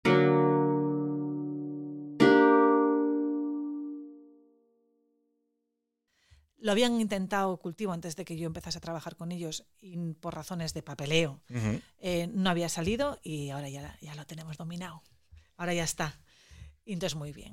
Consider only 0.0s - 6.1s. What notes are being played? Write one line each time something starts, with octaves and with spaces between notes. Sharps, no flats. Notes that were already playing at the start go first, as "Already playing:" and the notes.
D3 F#3 A#3
A#3 D4 G4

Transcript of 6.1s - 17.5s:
lo habían intentado cultivo antes de que yo empezase a trabajar con ellos y por razones de papeleo eh, no había salido y ahora ya, ya lo tenemos dominado. Ahora ya está. Y entonces muy bien.